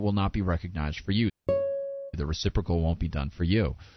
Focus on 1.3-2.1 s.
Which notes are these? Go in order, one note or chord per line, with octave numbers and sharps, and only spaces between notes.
C#5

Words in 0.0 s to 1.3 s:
will not be recognized for you.